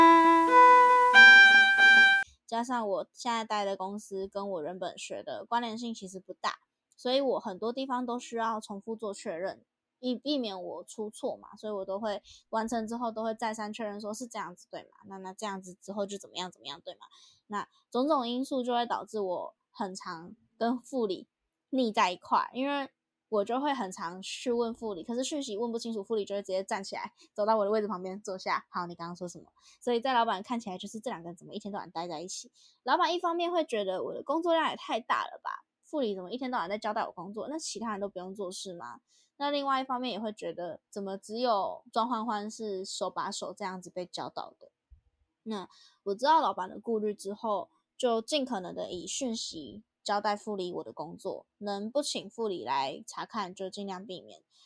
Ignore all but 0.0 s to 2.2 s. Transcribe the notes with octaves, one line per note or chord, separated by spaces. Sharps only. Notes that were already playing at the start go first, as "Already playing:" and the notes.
Already playing: E4
B4
G5
G5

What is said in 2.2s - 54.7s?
加上我现在待的公司跟我原本学的关联性其实不大，所以我很多地方都需要重复做确认。以避免我出错嘛，所以我都会完成之后都会再三确认，说是这样子对吗？那那这样子之后就怎么样怎么样对吗？那种种因素就会导致我很常跟副理腻在一块，因为我就会很常去问副理，可是讯息问不清楚，副理就会直接站起来走到我的位置旁边坐下。好，你刚刚说什么？所以在老板看起来就是这两个人怎么一天到晚待在一起？老板一方面会觉得我的工作量也太大了吧？副理怎么一天到晚在交代我工作？那其他人都不用做事吗？那另外一方面也会觉得，怎么只有庄欢欢是手把手这样子被教导的？那我知道老板的顾虑之后，就尽可能的以讯息交代副理我的工作，能不请副理来查看就尽量避免。